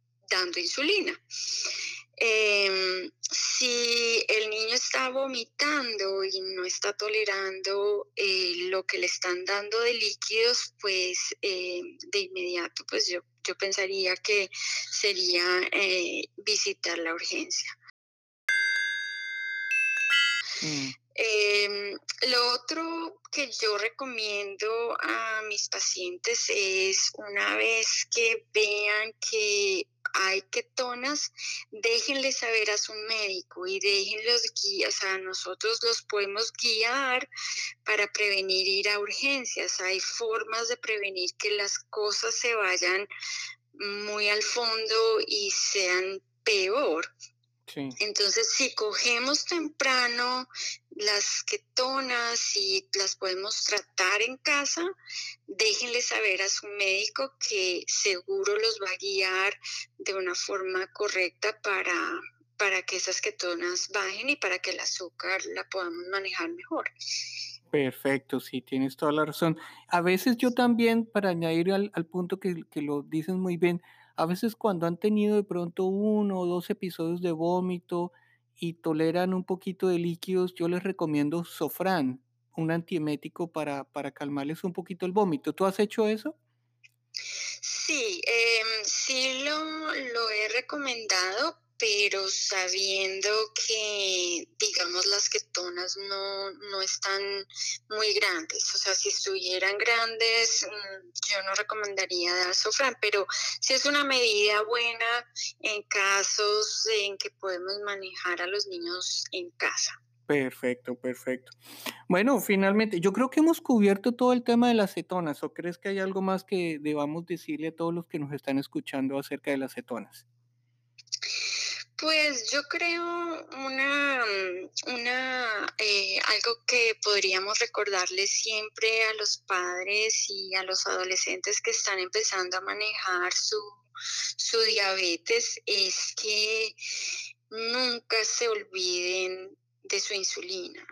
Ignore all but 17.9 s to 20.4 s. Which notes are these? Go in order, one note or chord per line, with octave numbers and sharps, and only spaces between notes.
G6 G#6 C7
G#6
E7
G#6 E7
F6 G#6 B6 C7 F#7 G7